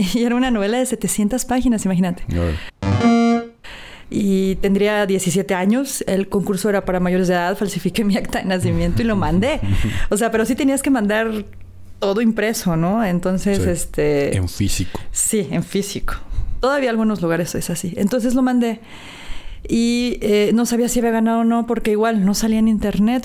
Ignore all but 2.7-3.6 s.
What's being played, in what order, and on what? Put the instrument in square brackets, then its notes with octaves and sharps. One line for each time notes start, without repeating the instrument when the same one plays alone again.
[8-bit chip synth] G2
B2
A#3